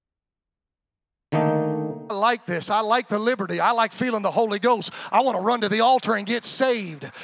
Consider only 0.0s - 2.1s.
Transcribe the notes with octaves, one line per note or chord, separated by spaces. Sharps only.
D3 D#3 A3 A#3 D#4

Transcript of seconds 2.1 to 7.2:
like this. I like the liberty. I like feeling the Holy Ghost. I want to run to the altar and get saved.